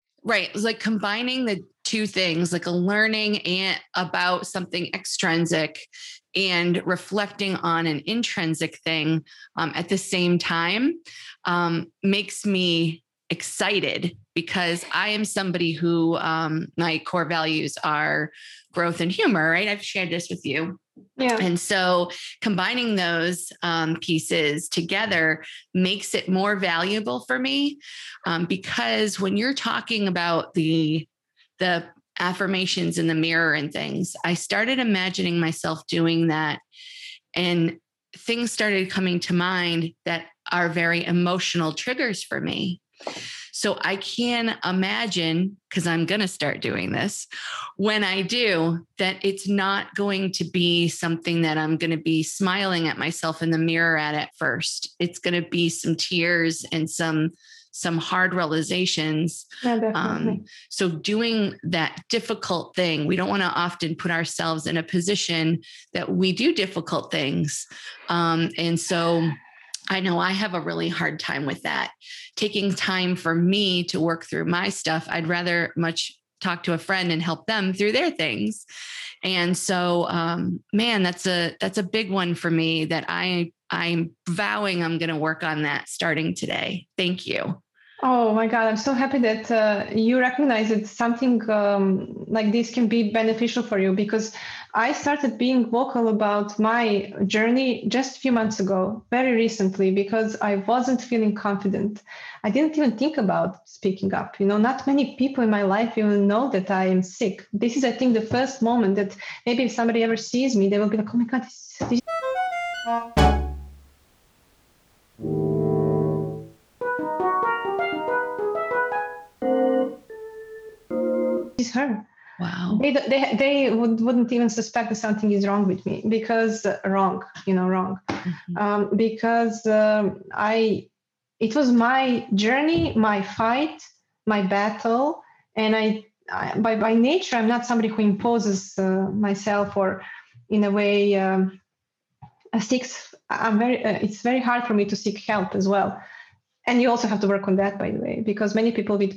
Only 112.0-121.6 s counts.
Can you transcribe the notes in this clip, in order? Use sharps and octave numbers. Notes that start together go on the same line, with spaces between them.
E5
C5
F#5
F5
F#6
A#3
C#2 D3 F#4 F#5 G#5
D#2 A2
B4
D#4
F#4
A#4
G4
F5
D#4
B4
G#4
E5
B4
G#5
A3 C4 D4 A#4 C5 F#5
A4
A#3 D#4 F4 C5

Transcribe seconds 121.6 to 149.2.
is her Wow. They, they, they would, wouldn't even suspect that something is wrong with me because uh, wrong, you know, wrong. Mm-hmm. Um, because um, I, it was my journey, my fight, my battle. And I, I by, by nature, I'm not somebody who imposes uh, myself or in a way um, seeks, I'm very, uh, it's very hard for me to seek help as well and you also have to work on that by the way because many people with